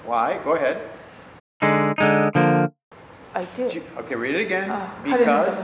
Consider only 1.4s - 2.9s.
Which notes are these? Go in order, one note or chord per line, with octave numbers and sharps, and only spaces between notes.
D3 G#3 D#4
D3 G#3 D#4
D3 F3 A#3